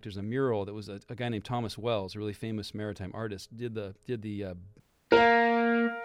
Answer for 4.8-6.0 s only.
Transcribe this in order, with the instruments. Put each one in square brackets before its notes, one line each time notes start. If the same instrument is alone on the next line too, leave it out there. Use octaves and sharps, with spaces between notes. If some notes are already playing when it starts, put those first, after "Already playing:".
[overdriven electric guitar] A#3 [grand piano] A#4 F5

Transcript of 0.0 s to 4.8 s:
There's a mural that was a, a guy named Thomas Wells, a really famous maritime artist, did the did the uh,